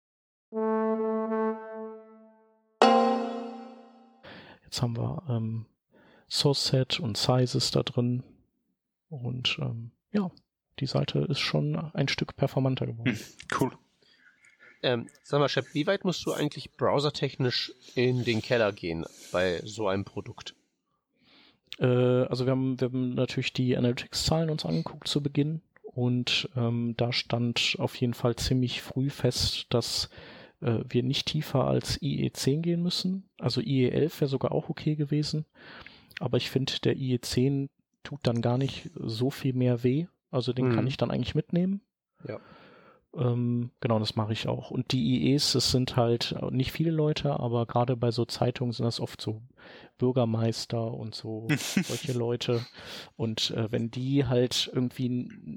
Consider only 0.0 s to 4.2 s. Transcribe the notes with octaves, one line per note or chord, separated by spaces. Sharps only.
A3
A3
A3
A#3 C4